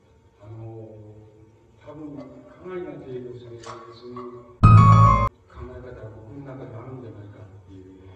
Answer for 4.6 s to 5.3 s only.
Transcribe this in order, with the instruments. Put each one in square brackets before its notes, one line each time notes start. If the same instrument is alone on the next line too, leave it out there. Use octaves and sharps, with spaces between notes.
[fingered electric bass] A1 A2 E3 G#3 [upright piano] D#6
[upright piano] C#6
C#6
C6